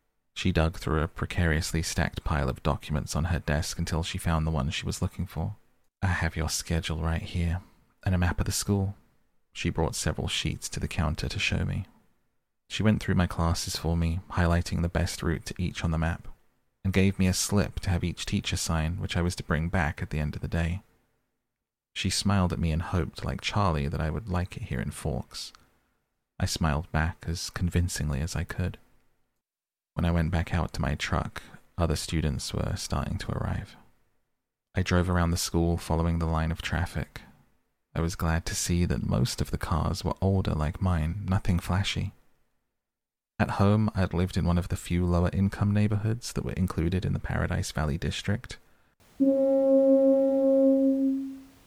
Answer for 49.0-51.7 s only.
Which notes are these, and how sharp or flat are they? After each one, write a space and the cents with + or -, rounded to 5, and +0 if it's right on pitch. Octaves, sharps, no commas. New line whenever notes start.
C#4 -45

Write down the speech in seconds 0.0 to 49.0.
She dug through a precariously stacked pile of documents on her desk until she found the one she was looking for. I have your schedule right here, and a map of the school. She brought several sheets to the counter to show me. She went through my classes for me, highlighting the best route to each on the map, and gave me a slip to have each teacher sign, which I was to bring back at the end of the day. She smiled at me and hoped, like Charlie, that I would like it here in Forks. I smiled back as convincingly as I could. When I went back out to my truck, other students were starting to arrive. I drove around the school following the line of traffic. I was glad to see that most of the cars were older like mine, nothing flashy. At home, I'd lived in one of the few lower income neighborhoods that were included in the Paradise Valley district.